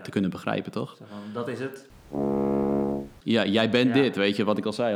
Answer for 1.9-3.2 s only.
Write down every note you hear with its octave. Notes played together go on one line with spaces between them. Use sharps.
C#2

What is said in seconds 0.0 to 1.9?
te kunnen begrijpen, toch? Dat is het.